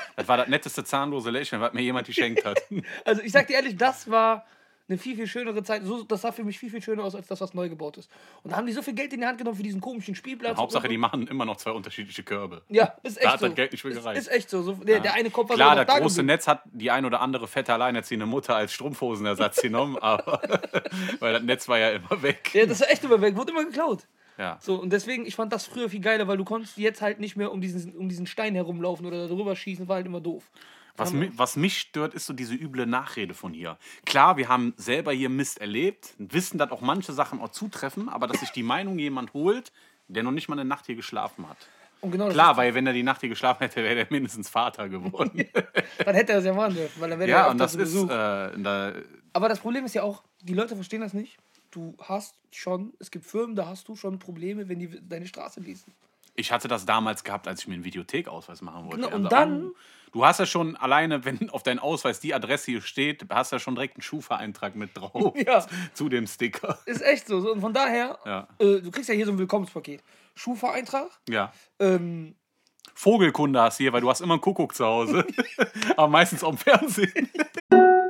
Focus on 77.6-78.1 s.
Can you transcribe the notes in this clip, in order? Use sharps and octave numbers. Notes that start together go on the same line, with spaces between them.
F#4